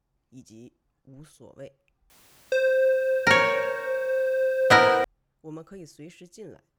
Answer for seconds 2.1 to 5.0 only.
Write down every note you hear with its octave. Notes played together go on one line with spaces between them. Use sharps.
C5
A#4 C#5
B3 E4 A#4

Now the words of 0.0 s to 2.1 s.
以及无所谓。